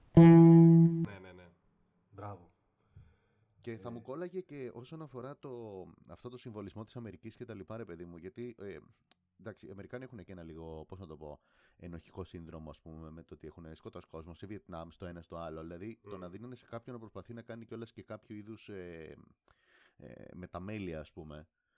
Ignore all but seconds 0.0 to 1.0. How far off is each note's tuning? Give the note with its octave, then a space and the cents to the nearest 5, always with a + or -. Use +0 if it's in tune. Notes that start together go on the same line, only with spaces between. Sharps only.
E3 +10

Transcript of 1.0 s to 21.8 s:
Ναι, ναι, ναι. Μπράβο. Και θα μου κόλλαγε και όσον αφορά το, αυτό το συμβολισμό της Αμερικής και τα λοιπά ρε παιδί μου γιατί ε, εντάξει, οι Αμερικάνοι έχουν και ένα λίγο, πώς να το πω, ενοχικό σύνδρομο, ας πούμε, με το ότι έχουν σκοτώσει κόσμο σε Βιετνάμ, στο ένα στο άλλο. Δηλαδή, το να δίνουν σε κάποιον να προσπαθεί να κάνει κιόλας και κάποιο είδους ε, ε, μεταμέλεια, ας πούμε.